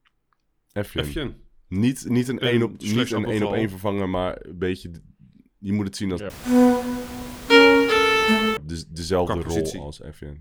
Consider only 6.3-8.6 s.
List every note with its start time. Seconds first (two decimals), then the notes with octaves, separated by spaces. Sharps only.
6.45 B3
7.49 C#4 A#4
7.89 A4
8.28 A3